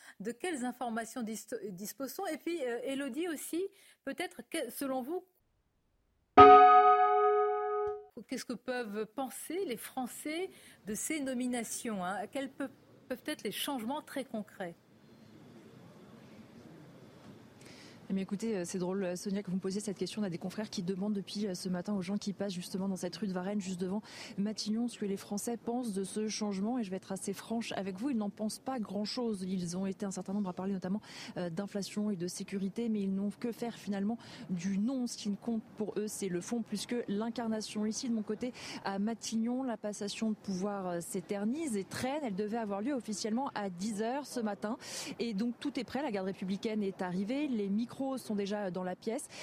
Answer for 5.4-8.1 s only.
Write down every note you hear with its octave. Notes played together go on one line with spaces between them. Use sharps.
G#4 F#5 D#6